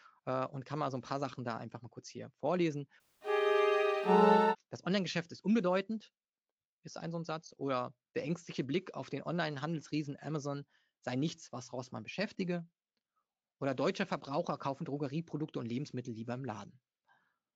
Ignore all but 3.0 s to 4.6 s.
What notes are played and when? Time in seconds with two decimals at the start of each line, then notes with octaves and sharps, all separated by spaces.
3.25 G4 G#4 D#5
4.06 F#3 G#3 A4 F#5 A#5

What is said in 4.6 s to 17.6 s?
Das Online-Geschäft ist unbedeutend, ist ein so ein Satz, oder der ängstliche Blick auf den Online-Handelsriesen Amazon sei nichts, was Rossmann beschäftige. Oder deutsche Verbraucher kaufen Drogerieprodukte und Lebensmittel lieber im Laden.